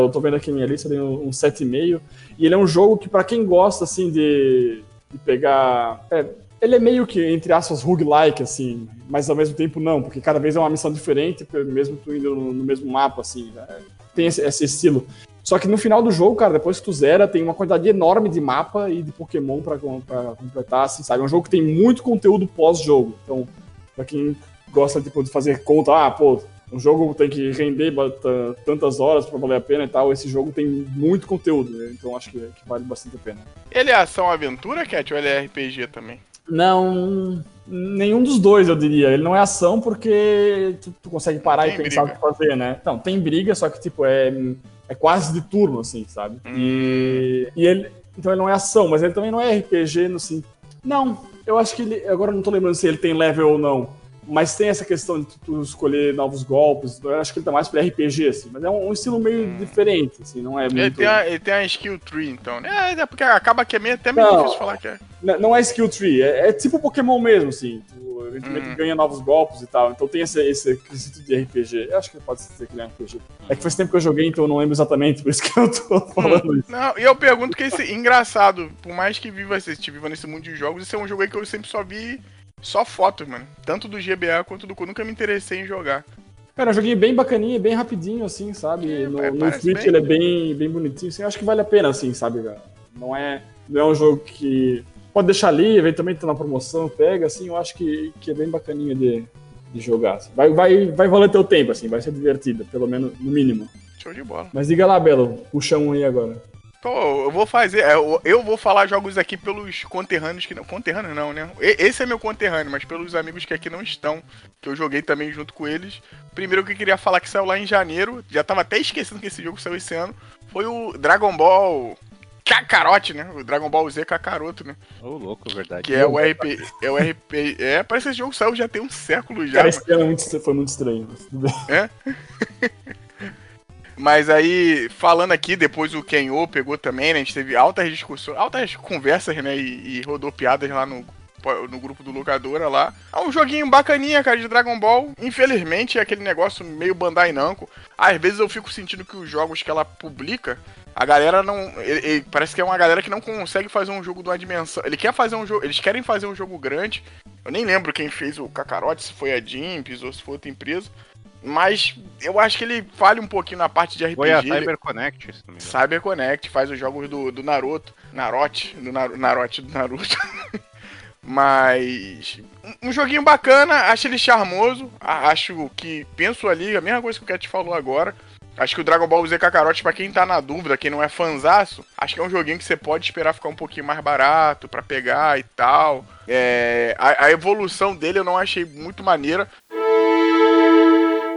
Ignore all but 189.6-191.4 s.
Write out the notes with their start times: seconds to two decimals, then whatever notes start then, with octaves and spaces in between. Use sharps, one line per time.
189.74 E4 A4